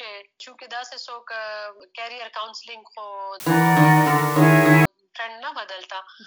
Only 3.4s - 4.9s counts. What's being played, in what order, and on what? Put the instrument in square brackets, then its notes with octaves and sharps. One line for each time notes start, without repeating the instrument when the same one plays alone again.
[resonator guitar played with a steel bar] E3 [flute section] A#4 D5 F#5
[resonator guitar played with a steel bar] D#3
D3
[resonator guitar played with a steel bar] D#3 [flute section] E4 G#4 C#5 F#5
[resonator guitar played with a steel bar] D#3